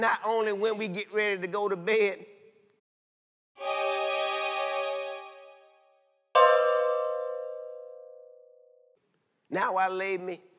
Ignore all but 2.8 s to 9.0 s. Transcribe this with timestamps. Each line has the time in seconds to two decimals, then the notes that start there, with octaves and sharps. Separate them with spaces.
3.60 G4 C#5 D#5 G#5
6.35 B4 C5 D#5 F5 C6 D6